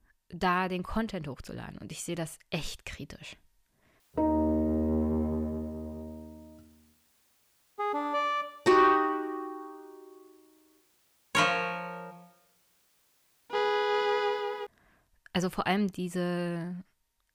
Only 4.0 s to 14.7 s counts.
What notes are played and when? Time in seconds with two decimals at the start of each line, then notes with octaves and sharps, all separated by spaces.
4.17 D#2 D#4
7.79 G#4
7.94 D4
8.13 D5
8.66 D#4 F#4 G4
11.35 F3 A#4 C#5
13.51 G#4 B4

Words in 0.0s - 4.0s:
da den Content hochzuladen. Und ich sehe das echt kritisch.